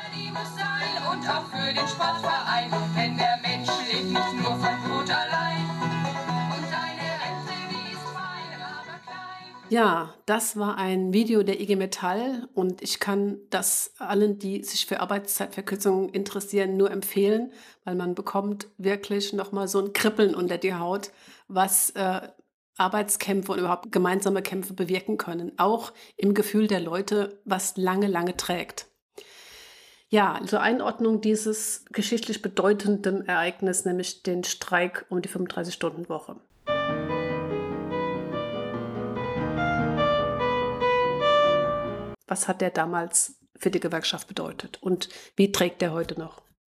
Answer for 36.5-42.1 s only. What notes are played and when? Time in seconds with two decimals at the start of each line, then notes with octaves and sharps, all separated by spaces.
36.67 F#1 D5
36.88 F2 D#3 A#3 D#4
37.09 F#1 B4
37.29 F2 D#3 A#3 D#4
37.50 F#2 G#4
37.71 D#3 F#3 A#3 D#4
37.91 F#2 B4
38.13 D#3 F#3 A#3 D#4
38.32 A#2 D5
38.53 G#3 B3
38.74 A#2
38.95 G#3 B3
39.16 F1 B4
39.36 D#2 D#3 A#3 D#4
39.57 F1 F5
39.78 D#2 D#3 A#3 D#4
39.98 B1 D5
40.18 B2 G#3 B3 D4
40.39 B1 B4
40.60 B2 G#3 B3 D4
40.81 D2 B4
41.01 D3 F#3 B3 F4
41.21 D2 D5
41.42 D3 F#3 B3 F4
41.64 A#1
41.84 A#2 G#3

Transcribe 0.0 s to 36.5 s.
Die muss sein und auch für den Sportverein, denn der Mensch lebt nicht nur vom Brot allein. Ja, das war ein Video der IG Metall und ich kann das allen, die sich für Arbeitszeitverkürzungen interessieren, nur empfehlen, weil man bekommt wirklich nochmal so ein Kribbeln unter die Haut, was äh, Arbeitskämpfe und überhaupt gemeinsame Kämpfe bewirken können. Auch im Gefühl der Leute, was lange, lange trägt. Ja, zur Einordnung dieses geschichtlich bedeutenden Ereignis, nämlich den Streik um die 35-Stunden-Woche.